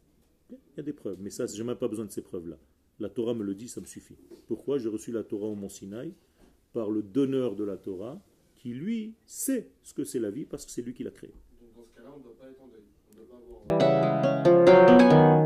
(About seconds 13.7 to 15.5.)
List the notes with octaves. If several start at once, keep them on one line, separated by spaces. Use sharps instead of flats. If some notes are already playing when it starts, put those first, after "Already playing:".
Already playing: E3 G3
C#3 E5 F#5
G#3
C#4
F3
F#3 F5 G5
B3
F#5 G#5
D#3